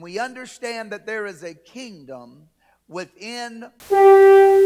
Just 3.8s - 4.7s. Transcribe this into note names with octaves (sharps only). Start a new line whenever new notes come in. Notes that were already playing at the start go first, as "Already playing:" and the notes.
G4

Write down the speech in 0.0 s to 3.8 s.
we understand that there is a kingdom within